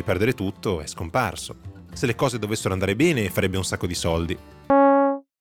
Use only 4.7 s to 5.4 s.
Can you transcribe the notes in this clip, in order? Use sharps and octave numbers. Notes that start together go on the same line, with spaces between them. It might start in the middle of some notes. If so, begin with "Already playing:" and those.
Already playing: C#4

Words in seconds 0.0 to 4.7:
perdere tutto è scomparso. Se le cose dovessero andare bene farebbe un sacco di soldi,